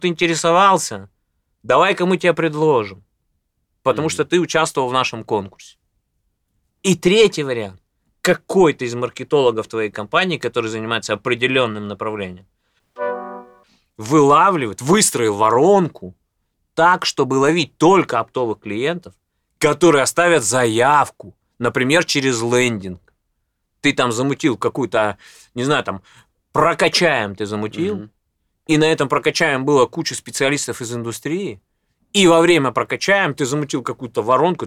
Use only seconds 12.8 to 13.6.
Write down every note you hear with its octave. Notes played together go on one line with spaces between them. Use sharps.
G3 B3 F#4 B4 D5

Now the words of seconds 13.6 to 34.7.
вылавливает, выстроил воронку так, чтобы ловить только оптовых клиентов, которые оставят заявку, например, через лендинг. Ты там замутил какую-то, не знаю, там, прокачаем ты замутил, mm-hmm. и на этом прокачаем было куча специалистов из индустрии, и во время прокачаем ты замутил какую-то воронку,